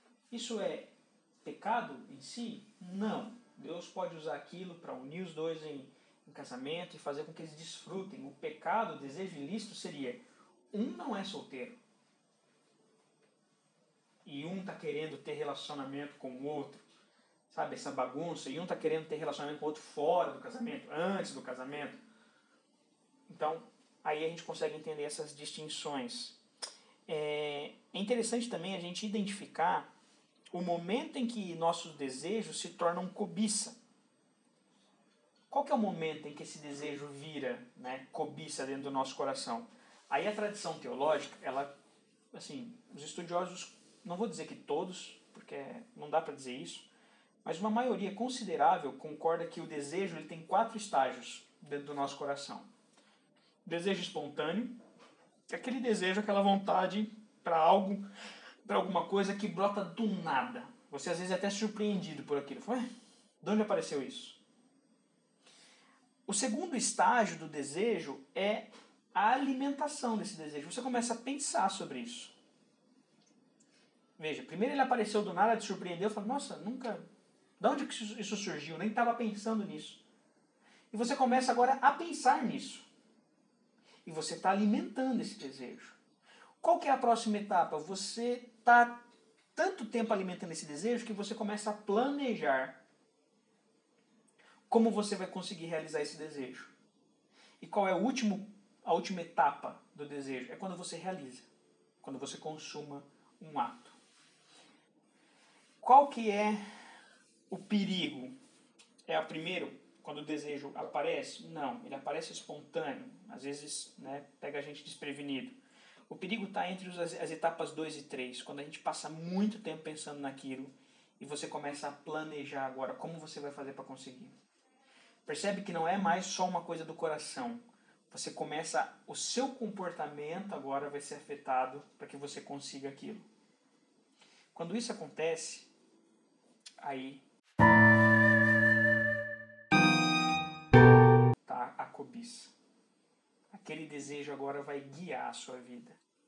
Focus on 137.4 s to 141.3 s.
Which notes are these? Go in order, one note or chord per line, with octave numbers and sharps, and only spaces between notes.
A2 D5 A#5 B5
D#3 F3 B3 G5 D#6
B2 G4 A4 A#4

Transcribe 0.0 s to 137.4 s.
Isso é pecado em si? Não. Deus pode usar aquilo para unir os dois em, em casamento e fazer com que eles desfrutem. O pecado, o desejo ilícito seria: um não é solteiro. E um está querendo ter relacionamento com o outro sabe, essa bagunça, e um está querendo ter relacionamento com o outro fora do casamento, antes do casamento. Então, aí a gente consegue entender essas distinções. É, é interessante também a gente identificar o momento em que nossos desejos se tornam cobiça. Qual que é o momento em que esse desejo vira né, cobiça dentro do nosso coração? Aí a tradição teológica, ela, assim, os estudiosos, não vou dizer que todos, porque não dá para dizer isso, mas uma maioria considerável concorda que o desejo ele tem quatro estágios dentro do nosso coração. Desejo espontâneo, é aquele desejo, aquela vontade para algo, para alguma coisa que brota do nada. Você às vezes é até surpreendido por aquilo. Foi? De onde apareceu isso? O segundo estágio do desejo é a alimentação desse desejo. Você começa a pensar sobre isso. Veja, primeiro ele apareceu do nada, te surpreendeu, falou, nossa, nunca de onde que isso surgiu? Nem estava pensando nisso. E você começa agora a pensar nisso. E você está alimentando esse desejo. Qual que é a próxima etapa? Você está tanto tempo alimentando esse desejo que você começa a planejar como você vai conseguir realizar esse desejo. E qual é o último, a última etapa do desejo? É quando você realiza, quando você consuma um ato. Qual que é o perigo é o primeiro, quando o desejo aparece? Não, ele aparece espontâneo. Às vezes né, pega a gente desprevenido. O perigo está entre as, as etapas 2 e 3, quando a gente passa muito tempo pensando naquilo e você começa a planejar agora como você vai fazer para conseguir. Percebe que não é mais só uma coisa do coração. Você começa, o seu comportamento agora vai ser afetado para que você consiga aquilo. Quando isso acontece, aí